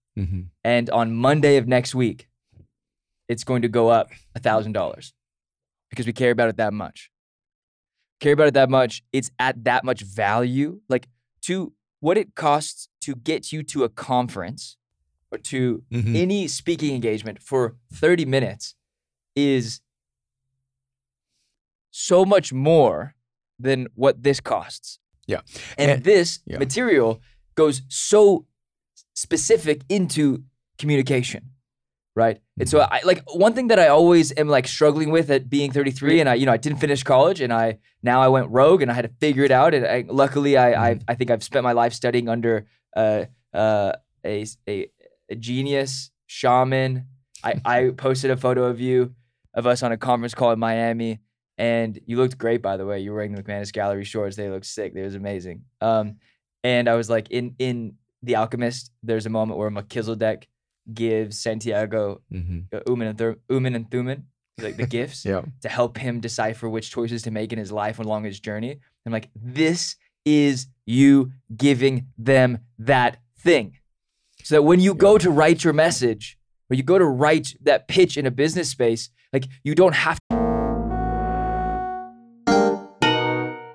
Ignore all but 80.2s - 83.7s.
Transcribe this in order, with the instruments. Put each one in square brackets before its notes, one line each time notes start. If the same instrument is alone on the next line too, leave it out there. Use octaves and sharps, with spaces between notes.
[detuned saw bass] A1 [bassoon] A2 [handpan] A#3
[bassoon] F#4
[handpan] G3 D4 [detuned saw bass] G#3 [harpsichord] A#3 G5
[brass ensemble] B2 D#4 [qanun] A#4 F#5 [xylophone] A5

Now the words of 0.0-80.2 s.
Mm-hmm. And on Monday of next week, it's going to go up $1,000 because we care about it that much. Care about it that much. It's at that much value. Like to what it costs to get you to a conference or to Mm-hmm. any speaking engagement for 30 minutes is so much more than what this costs. Yeah. And, And- this yeah. material goes so specific into communication. Right. And so Mm-hmm. I like one thing that I always am like struggling with at being 33 and I, you know, I didn't finish college and I now I went rogue and I had to figure it out. And I, luckily I, I, Mm-hmm. I think I've spent my life studying under uh, uh, a, a, a genius shaman. I, I posted a photo of you of us on a conference call in Miami, and you looked great, by the way. You were wearing the McManus Gallery shorts; they looked sick. They was amazing. Um, and I was like, in in The Alchemist, there's a moment where Melchizedek gives Santiago Mm-hmm. uh, Uman and Thur- Uman and Thuman like the gifts Yeah. to help him decipher which choices to make in his life along his journey. I'm like, this is you giving them that thing. So that when you go to write your message or you go to write that pitch in a business space, like you don't have